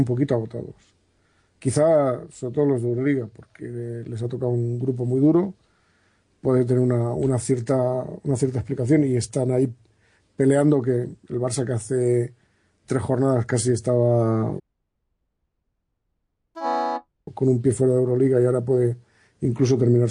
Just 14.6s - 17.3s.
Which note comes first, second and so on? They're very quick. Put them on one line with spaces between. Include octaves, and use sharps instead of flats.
E4 C#4 B3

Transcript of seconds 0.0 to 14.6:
poquito agotados. Quizá, sobre todo los de Euroliga, porque les ha tocado un grupo muy duro, puede tener una, una cierta una cierta explicación y están ahí peleando que el Barça que hace tres jornadas casi estaba